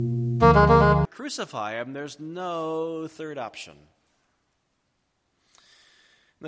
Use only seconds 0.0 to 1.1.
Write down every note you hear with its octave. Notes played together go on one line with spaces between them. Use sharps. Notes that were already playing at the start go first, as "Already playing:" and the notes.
Already playing: B2 A#3 F4
D2 D3 F3 A#3
G#3
A#3
G#3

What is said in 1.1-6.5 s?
crucify him. There's no third option. And